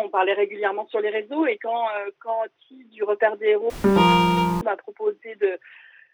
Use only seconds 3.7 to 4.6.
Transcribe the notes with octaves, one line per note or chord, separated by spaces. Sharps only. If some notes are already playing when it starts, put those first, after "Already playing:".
G3
F3 A#4